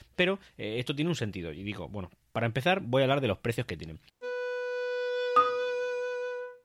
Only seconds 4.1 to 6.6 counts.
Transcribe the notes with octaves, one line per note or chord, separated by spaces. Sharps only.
B4
D#6